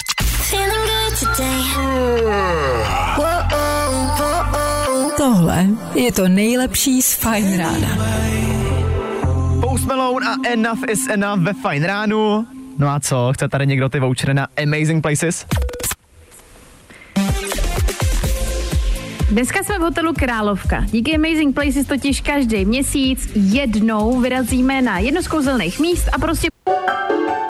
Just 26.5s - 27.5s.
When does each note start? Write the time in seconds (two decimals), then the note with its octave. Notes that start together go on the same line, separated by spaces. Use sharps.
26.67 F#4 G4 C#5 D5 F#5
26.88 F5 G5 D6 E6 G6
27.09 D#4 F4 G#4 A4 C#5
27.28 F#5 G5 A5